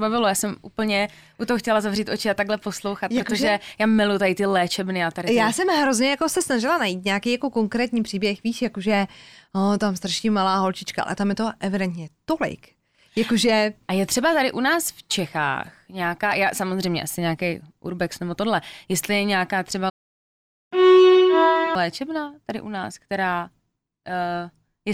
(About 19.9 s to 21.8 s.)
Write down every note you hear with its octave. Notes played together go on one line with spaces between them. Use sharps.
F#4
E4